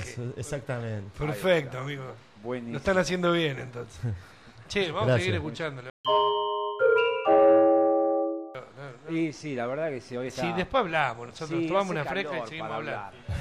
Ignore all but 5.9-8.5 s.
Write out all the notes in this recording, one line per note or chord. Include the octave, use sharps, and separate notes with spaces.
G#4 D#5 A#5 C6 F#7 G7
A4 A#4 C5 F6
B5 D7 E7 F7
E4 G#4 C#5 D#5 G5 D6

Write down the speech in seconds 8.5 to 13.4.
No, no. Y sí, la verdad que sí, hoy está... Sí, después hablamos. Nosotros Sí, tomamos una fresca y seguimos hablando.